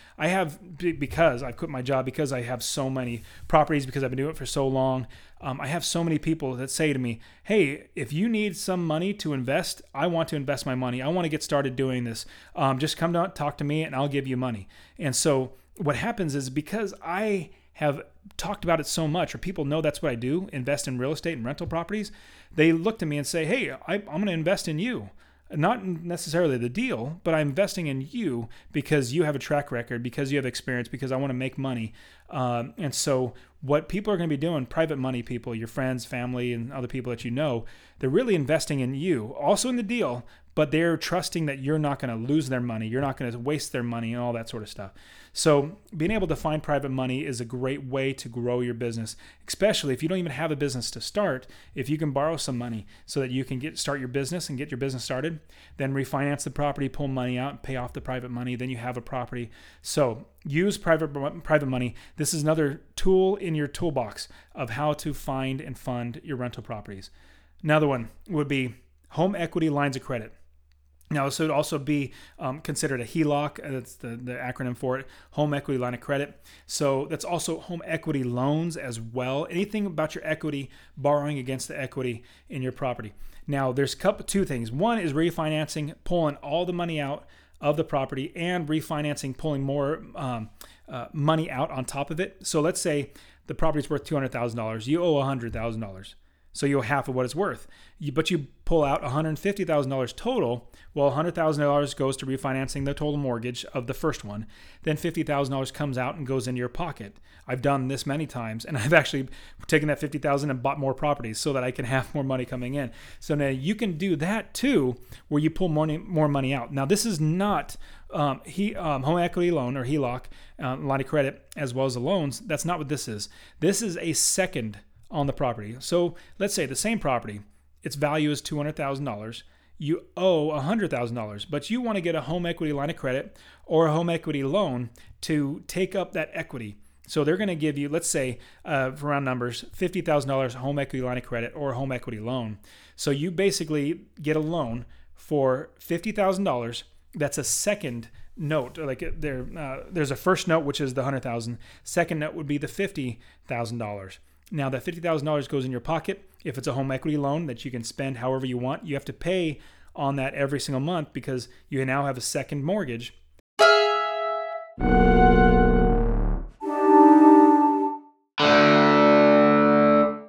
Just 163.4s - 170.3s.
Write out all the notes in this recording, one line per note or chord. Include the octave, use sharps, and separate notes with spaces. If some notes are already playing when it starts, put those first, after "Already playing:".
G#4 E5 F5
D1 B1 A#3 F4 F#5
D4 D#4 G4 A5
D2 D3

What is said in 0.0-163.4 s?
I have, because I quit my job, because I have so many properties, because I've been doing it for so long, um, I have so many people that say to me, Hey, if you need some money to invest, I want to invest my money. I want to get started doing this. Um, just come to talk to me and I'll give you money. And so what happens is because I have talked about it so much, or people know that's what I do invest in real estate and rental properties, they look to me and say, Hey, I, am going to invest in you. Not necessarily the deal, but I'm investing in you because you have a track record, because you have experience, because I want to make money. Um, and so what people are going to be doing, private money people, your friends, family, and other people that you know, they're really investing in you, also in the deal, but they're trusting that you're not going to lose their money, you're not going to waste their money, and all that sort of stuff. So, being able to find private money is a great way to grow your business, especially if you don't even have a business to start. If you can borrow some money so that you can get start your business and get your business started, then refinance the property, pull money out, pay off the private money, then you have a property. So, use private private money. This is another tool in your toolbox of how to find and fund your rental properties. Another one would be home equity lines of credit. Now, this would also be um, considered a HELOC. Uh, that's the, the acronym for it, Home Equity Line of Credit. So that's also home equity loans as well. Anything about your equity, borrowing against the equity in your property. Now, there's couple two things. One is refinancing, pulling all the money out of the property, and refinancing, pulling more um, uh, money out on top of it. So let's say the property's worth two hundred thousand dollars. You owe hundred thousand dollars so you owe half of what it's worth. You, but you pull out $150,000 total. Well, $100,000 goes to refinancing the total mortgage of the first one. Then $50,000 comes out and goes into your pocket. I've done this many times, and I've actually taken that $50,000 and bought more properties so that I can have more money coming in. So now you can do that too, where you pull money, more money out. Now this is not um, he, um, home equity loan or HELOC, uh, line of credit, as well as the loans. That's not what this is. This is a second on the property. So let's say the same property, its value is $200,000. You owe $100,000, but you want to get a home equity line of credit or a home equity loan to take up that equity. So they're going to give you, let's say, uh, for round numbers, $50,000 home equity line of credit or home equity loan. So you basically get a loan for $50,000. That's a second note. Like uh, there, uh, there's a first note which is the hundred thousand. Second note would be the fifty thousand dollars. Now, that $50,000 goes in your pocket. If it's a home equity loan that you can spend however you want, you have to pay on that every single month because you now have a second mortgage.